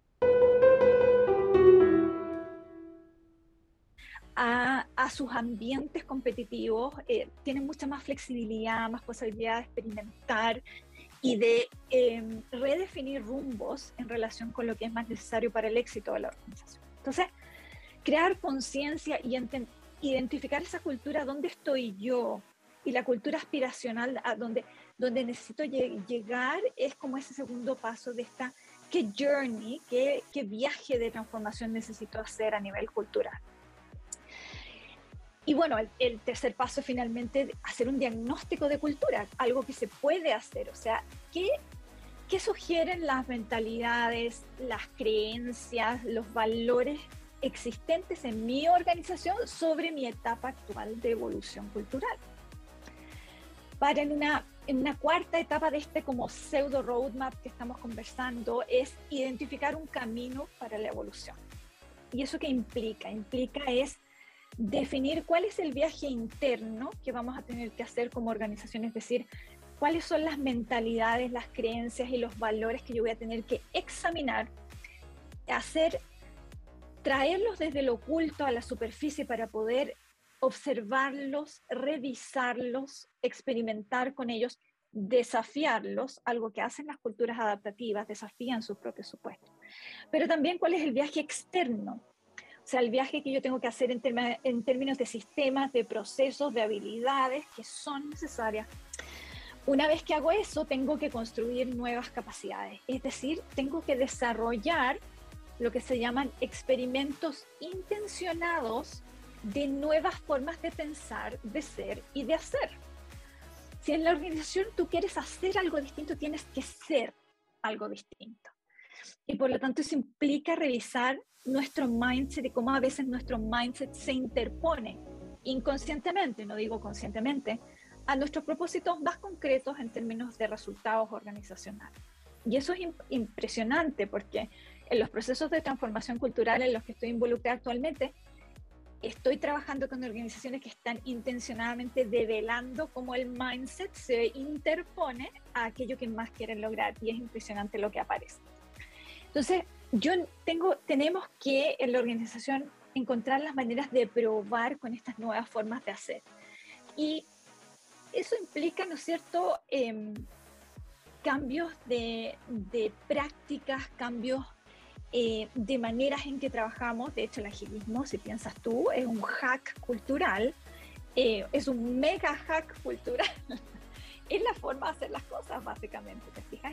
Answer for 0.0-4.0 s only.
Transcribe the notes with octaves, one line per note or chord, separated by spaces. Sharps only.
B4
B4
C5
B4
B4
G4
F#4
E4